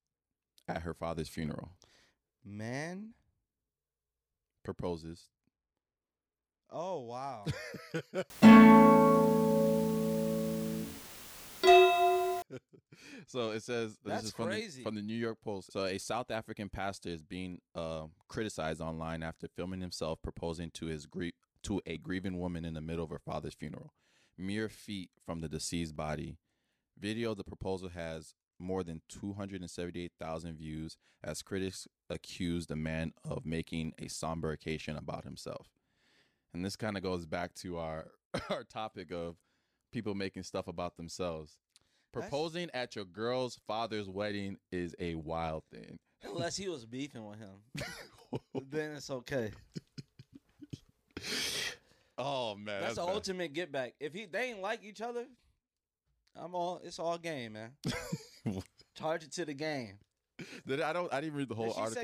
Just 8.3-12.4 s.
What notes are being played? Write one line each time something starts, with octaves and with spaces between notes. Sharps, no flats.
E2 A3 C#4 C#5 F#5 A5
F#4 F5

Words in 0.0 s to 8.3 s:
at her father's funeral. Man. Proposes. Oh wow.